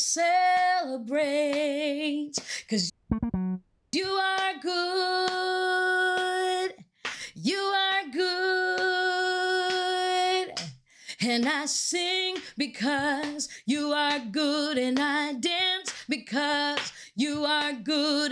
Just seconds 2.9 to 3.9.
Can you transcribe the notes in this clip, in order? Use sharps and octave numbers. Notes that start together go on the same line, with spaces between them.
A3
A#3
F#3